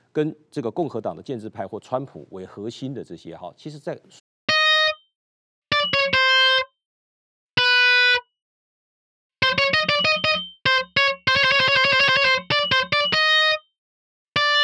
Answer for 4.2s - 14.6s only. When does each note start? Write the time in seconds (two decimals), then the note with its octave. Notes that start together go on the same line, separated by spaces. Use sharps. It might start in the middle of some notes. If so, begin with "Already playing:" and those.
4.49 D#5
5.72 D5
5.94 C#5
6.14 C5
7.58 B4
9.43 C5
9.58 C#5
9.74 D#5
9.89 D5
10.05 D#5
10.25 D#5
10.66 C5
10.97 C#5
11.28 C5
11.36 C#5
11.44 C5
11.52 C#5
11.60 C5
11.68 C#5
11.76 C5
11.85 C#5
11.93 C5
12.00 C#5
12.09 C5
12.17 C#5
12.25 C5
12.52 D5
12.72 C5
12.93 D5
13.13 D#5
14.36 D5